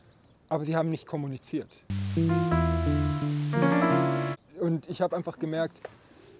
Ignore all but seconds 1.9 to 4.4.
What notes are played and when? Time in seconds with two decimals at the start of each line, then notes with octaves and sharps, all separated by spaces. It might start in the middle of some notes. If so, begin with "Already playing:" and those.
Already playing: G2
2.17 E3
2.29 F4
2.51 E2 E4
2.86 D3
3.22 D3
3.53 F3 A#3
3.62 C#4
3.72 D4
3.82 E4
3.91 C#3 F4